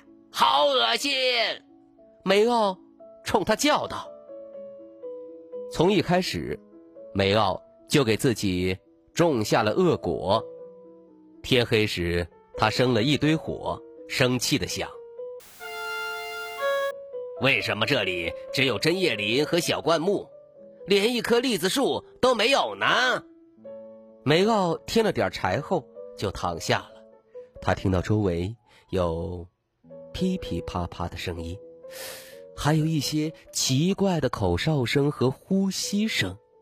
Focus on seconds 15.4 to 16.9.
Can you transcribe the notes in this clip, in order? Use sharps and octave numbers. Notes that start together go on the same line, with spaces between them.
A4 F5
C#5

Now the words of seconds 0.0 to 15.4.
好恶心！梅奥冲他叫道。从一开始，梅奥就给自己种下了恶果。天黑时，他生了一堆火，生气的想：